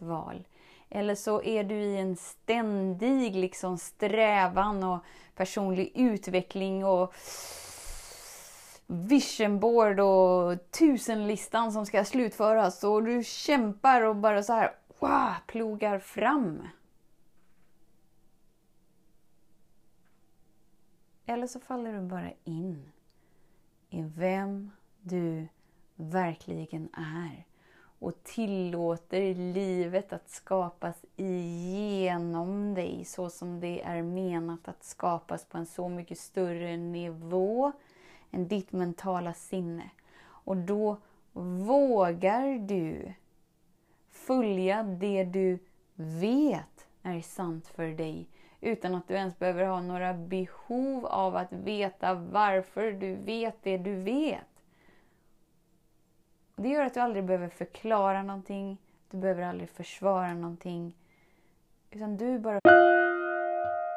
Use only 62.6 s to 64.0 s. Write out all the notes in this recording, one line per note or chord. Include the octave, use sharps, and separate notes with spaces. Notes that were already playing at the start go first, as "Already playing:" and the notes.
F4 D#5 F5 F#6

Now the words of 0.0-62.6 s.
val. Eller så är du i en ständig liksom strävan och personlig utveckling och vision board och tusenlistan som ska slutföras. Och du kämpar och bara så här wow, plogar fram. Eller så faller du bara in i vem du verkligen är och tillåter livet att skapas igenom dig så som det är menat att skapas på en så mycket större nivå än ditt mentala sinne. Och då vågar du följa det du vet är sant för dig utan att du ens behöver ha några behov av att veta varför du vet det du vet. Det gör att du aldrig behöver förklara någonting, du behöver aldrig försvara någonting. Utan du bara